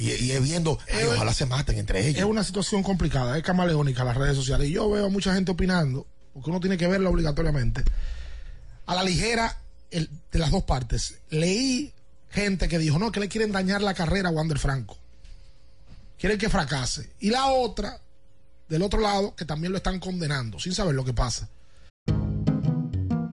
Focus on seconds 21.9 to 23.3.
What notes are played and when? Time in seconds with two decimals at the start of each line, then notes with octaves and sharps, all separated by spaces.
22.08 G#1 C#2 G#2 D#3
22.47 D3 E3 G#3 C4
22.63 C3 D#3 E3 B3
22.93 F#2
23.10 E3 A#3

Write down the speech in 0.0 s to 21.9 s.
Y, y es viendo, ay, ojalá se maten entre ellos. es una situación complicada, es camaleónica las redes sociales. Y yo veo a mucha gente opinando, porque uno tiene que verlo obligatoriamente, a la ligera el- de las dos partes. Leí gente que dijo, no, que le quieren dañar la carrera a Wander Franco. Quieren que fracase. Y la otra, del otro lado, que también lo están condenando, sin saber lo que pasa.